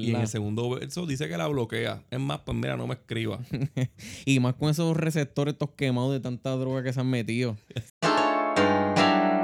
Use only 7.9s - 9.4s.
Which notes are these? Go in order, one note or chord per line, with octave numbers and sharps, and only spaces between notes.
A3 D4 D#4 F4 G#4 A4
C#5
G2 G#3 D#4 F5
F#3 G3 D4 E4 A#4 F5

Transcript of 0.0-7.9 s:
en ¿verdad? el segundo verso dice que la bloquea. Es más, pues mira, no me escriba. Y más con esos receptores estos quemados de tanta droga que se han metido.